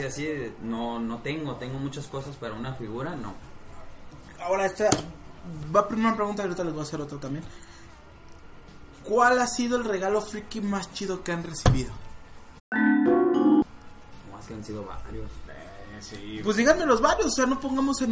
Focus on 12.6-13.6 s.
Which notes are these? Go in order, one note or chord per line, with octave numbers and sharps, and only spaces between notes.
A3 C4 D4
F4 F#4 B4
A3 C4 D4 D#4 G#5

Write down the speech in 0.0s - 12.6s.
así, no, no tengo, tengo muchas cosas para una figura, no. Ahora, esta va primera pregunta y ahorita les voy a hacer otra también. ¿Cuál ha sido el regalo friki más chido que han recibido?